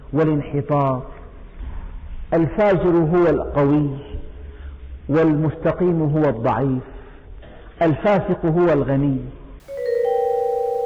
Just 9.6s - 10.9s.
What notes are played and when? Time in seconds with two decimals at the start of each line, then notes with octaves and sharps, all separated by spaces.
9.68 C#5
9.77 B4
9.86 A#4
9.95 B4
10.05 G5